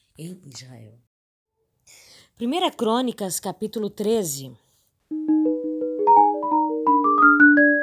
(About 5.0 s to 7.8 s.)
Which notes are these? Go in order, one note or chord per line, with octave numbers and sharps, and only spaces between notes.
D#4
D#4
B4
D#4
B4
G#4
A#5
D#4 G#5
D5
B5
D#4 A#5
A#4
D4 B5
G#4 D6
D#6
D4 F6
D4 F#6
D5 G#6